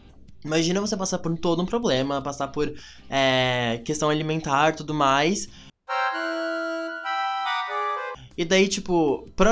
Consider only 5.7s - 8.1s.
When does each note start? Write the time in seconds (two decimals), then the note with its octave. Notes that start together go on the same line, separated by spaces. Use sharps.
5.89 C5 C#5 G5 A#5 E6 F6
6.14 E4 F6 F#6
7.05 G5 B5 E6
7.45 F#5 A#5 B5 D6 D#6
7.69 G#4 D5
7.96 B4 C5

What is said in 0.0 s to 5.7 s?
Imagina você passar por todo um problema, passar por é, questão alimentar tudo mais.